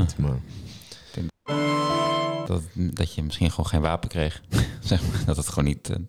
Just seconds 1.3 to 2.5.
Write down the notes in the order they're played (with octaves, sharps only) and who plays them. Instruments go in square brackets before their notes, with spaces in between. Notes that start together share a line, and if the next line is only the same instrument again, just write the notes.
[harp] D3 E3 D4 [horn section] B3 A4 C6
[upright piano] E4